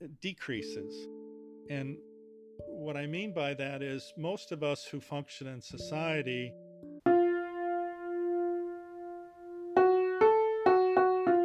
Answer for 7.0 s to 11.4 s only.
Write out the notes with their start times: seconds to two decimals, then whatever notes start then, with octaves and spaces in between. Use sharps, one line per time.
7.06 F4
9.77 F#4
10.21 A4
10.66 F#4
10.97 F#4
11.27 F4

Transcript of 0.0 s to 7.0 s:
decreases. And what I mean by that is most of us who function in society,